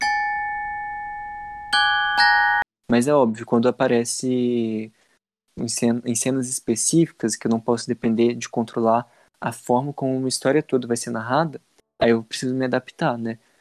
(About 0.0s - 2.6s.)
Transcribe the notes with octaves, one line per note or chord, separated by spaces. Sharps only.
G#5 A6 C#7
G#5 D6 F#6 G#6 G7
G#5 A#5 F#6 G#6 A#6